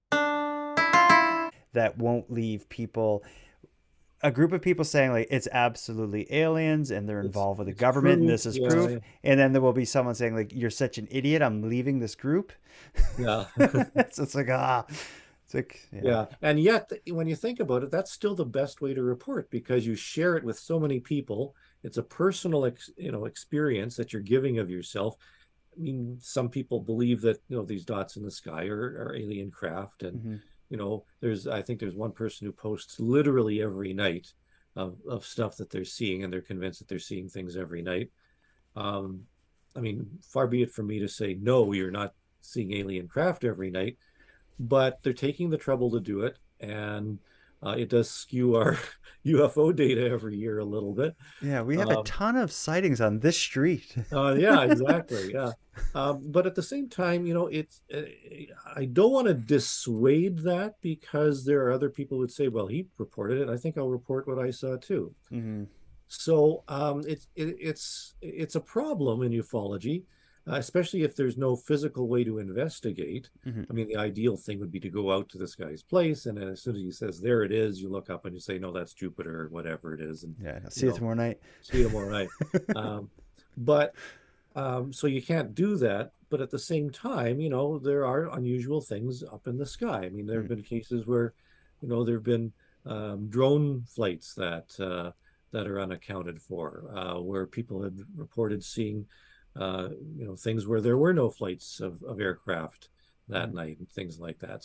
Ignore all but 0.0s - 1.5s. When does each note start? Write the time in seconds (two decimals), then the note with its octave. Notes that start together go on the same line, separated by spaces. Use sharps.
0.12 D4
0.77 E4
0.93 F4
1.09 E4